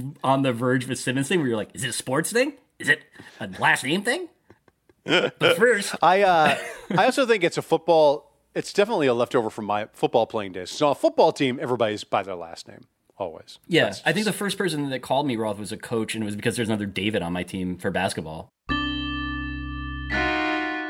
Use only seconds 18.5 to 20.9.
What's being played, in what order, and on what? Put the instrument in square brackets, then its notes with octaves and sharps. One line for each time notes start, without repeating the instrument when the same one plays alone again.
[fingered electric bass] C2 C4 D4 [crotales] D6 A6 G7
[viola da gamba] D#4 F4 F#4 [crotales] F#6 A6 B6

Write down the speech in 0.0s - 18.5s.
on the verge of a Simmons thing where you're like, is it a sports thing? Is it a last name thing? but first, I uh, I also think it's a football. It's definitely a leftover from my football playing days. So on a football team, everybody's by their last name always. yeah, That's I think the first person that called me Roth was a coach, and it was because there's another David on my team for basketball.